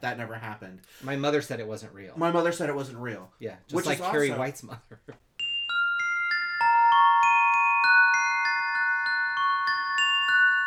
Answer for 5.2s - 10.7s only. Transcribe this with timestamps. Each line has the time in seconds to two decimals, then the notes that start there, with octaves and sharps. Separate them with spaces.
5.40 F7
5.69 F6
6.00 C7
6.31 A6
6.61 A#5
6.92 C#6
7.23 D#7
7.54 D#7
7.84 F#6
8.14 C7
8.45 A6
8.75 F#6
9.06 F#6
9.37 C#6
9.67 A6
9.98 F7
10.28 F#6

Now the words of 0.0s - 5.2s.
That never happened. My mother said it wasn't real. My mother said it wasn't real. yeah, just Which like is Carrie also- White's mother.